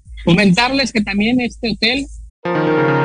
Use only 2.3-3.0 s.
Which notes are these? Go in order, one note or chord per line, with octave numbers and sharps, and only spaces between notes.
F3 A#3 C#4 A#4
D#3
D#3
C#3
C#3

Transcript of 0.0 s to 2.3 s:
Comentarles que también este hotel